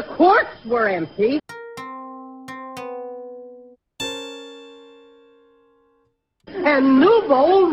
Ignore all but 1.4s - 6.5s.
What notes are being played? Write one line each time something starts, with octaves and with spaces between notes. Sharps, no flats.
A#4
C4
C4
B3
C#4 A#4 C5 A5